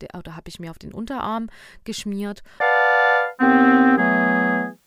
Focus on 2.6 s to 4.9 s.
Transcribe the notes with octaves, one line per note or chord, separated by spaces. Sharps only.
B4 D5 F5 F#5 A5
D#2 B3 C4
E3 F#3 A3 B3 G#4